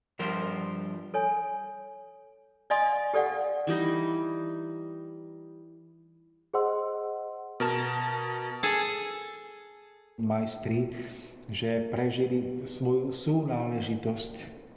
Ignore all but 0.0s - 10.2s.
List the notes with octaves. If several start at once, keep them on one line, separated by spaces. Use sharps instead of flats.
G2 F3 A#4 C5
A4 C#5 G#5
D5 D#5 F5 G#5 C6 D#6
G4 A4 D5 F5 F#5
E3 G3 D#4
G#4 C5 D#5 F#5 C6 E6
B2 A#4 A5
G#4 A4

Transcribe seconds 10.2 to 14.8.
majstri, že prežili svoju súnáležitosť